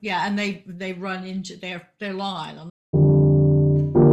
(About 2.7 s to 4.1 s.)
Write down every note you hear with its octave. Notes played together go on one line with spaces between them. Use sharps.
F2 D3 G3
D3 F3 A#3 G4 A#4